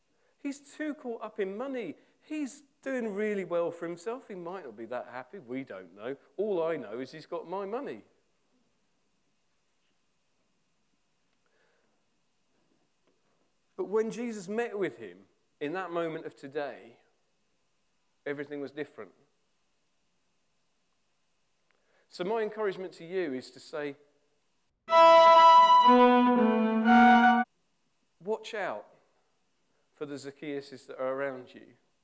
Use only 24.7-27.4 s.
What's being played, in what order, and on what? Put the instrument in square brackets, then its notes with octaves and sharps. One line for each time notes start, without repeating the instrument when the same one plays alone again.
[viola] E5 B5
B5
B3
A3
A#3 F#5